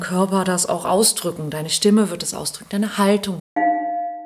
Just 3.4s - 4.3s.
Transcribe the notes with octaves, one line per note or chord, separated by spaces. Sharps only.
D#4 F5